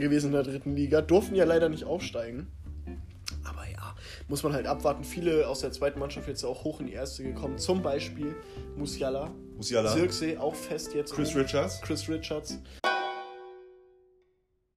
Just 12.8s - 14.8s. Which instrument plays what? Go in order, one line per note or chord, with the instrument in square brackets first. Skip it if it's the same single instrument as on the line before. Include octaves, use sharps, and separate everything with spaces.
[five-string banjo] F#4 B4 G5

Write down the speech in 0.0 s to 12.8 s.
gewesen in der dritten Liga, durften ja leider nicht aufsteigen. Aber ja, muss man halt abwarten. Viele aus der zweiten Mannschaft jetzt auch hoch in die erste gekommen. Zum Beispiel Musiala, Musiala. Zirkse auch fest jetzt. Chris oben. Richards. Chris Richards.